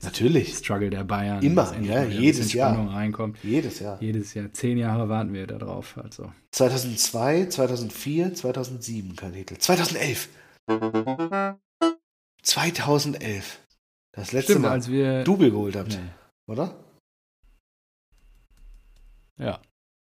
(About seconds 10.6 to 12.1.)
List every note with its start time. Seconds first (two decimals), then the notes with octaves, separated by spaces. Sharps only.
10.69 A2
10.81 A2
10.94 A2
11.06 C3
11.19 E3
11.32 G3
11.82 E4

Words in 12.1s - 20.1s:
2011. Das letzte Stimmt, Mal als wir. Double geholt habt, Nee. oder? Ja.